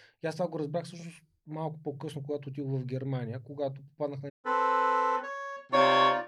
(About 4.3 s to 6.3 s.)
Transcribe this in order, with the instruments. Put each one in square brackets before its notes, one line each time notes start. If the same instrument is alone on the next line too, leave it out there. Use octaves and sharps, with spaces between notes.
[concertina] C4 A4 B4
C#5
[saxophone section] C3 C#5 [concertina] D#4 F4 D5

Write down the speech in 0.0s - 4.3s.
И аз това го разбрах всъщност малко по-късно, когато отидох в Германия, когато попаднах на